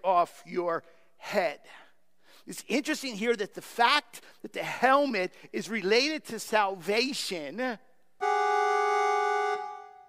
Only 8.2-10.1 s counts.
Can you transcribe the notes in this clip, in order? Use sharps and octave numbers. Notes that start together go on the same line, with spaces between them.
G4 G#4 F#5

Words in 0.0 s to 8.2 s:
off your head it's interesting here that the fact that the helmet is related to salvation